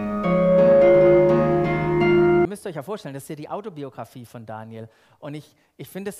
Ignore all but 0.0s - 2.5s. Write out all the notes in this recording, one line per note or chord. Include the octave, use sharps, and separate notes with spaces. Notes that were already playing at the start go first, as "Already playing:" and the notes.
Already playing: G#2 D#5
F3 C#5
D#2 G#4
F4
D#3
F4 G#4
D#2 G#4
D#3 F4
G#2 F5